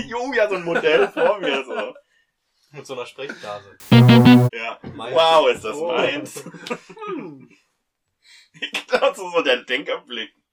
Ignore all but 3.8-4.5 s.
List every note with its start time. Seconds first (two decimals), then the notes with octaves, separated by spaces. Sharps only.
3.92 B2 A#3
4.09 A#3
4.26 B3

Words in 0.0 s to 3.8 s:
Jo, ja, so ein Modell vor mir so. Mit so einer Sprechblase.